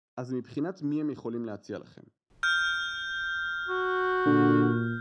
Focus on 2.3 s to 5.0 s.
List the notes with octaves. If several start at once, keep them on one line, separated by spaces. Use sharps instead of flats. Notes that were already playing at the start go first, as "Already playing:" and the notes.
F6 G6
F#4
A#2 D3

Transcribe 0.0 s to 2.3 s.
אז מבחינת מי הם יכולים להציע לכם?